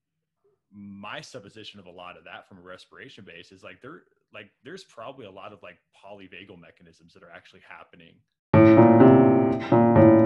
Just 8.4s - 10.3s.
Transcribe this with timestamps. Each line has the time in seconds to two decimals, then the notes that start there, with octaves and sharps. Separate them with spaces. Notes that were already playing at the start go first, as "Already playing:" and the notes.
8.54 A2
8.77 A#2
9.00 C3
9.72 A#2
9.96 A2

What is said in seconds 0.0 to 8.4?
my supposition of a lot of that from a respiration base is like there like there's probably a lot of like polyvagal mechanisms that are actually happening